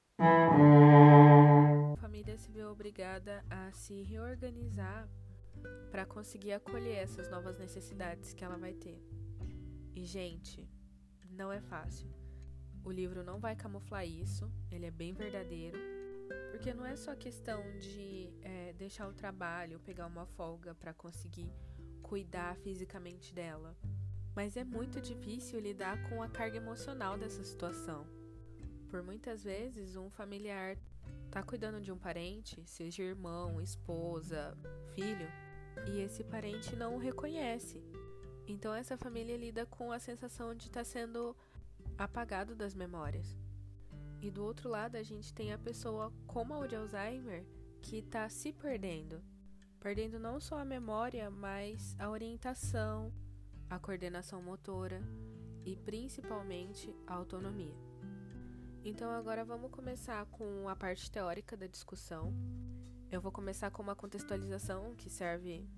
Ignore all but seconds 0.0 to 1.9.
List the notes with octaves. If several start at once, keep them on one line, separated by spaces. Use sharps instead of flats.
E3
D3